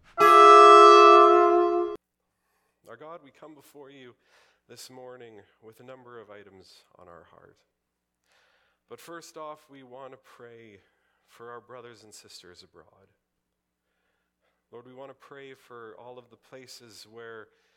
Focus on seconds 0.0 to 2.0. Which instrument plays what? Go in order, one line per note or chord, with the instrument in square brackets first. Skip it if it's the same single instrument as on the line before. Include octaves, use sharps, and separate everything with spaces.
[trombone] F4 [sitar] G#4 [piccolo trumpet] E5 [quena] D6